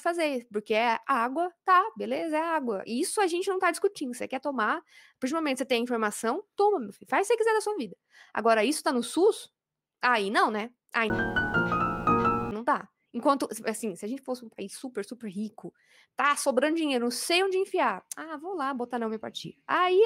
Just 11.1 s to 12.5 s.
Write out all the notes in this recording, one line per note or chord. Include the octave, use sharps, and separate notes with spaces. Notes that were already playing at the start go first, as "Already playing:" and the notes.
Already playing: A2 F#3 A#3 F#6
G6
F#6
A#2 F3 A#3 F6
D#6
E6
A#2 F#3 A#3 D#6
E6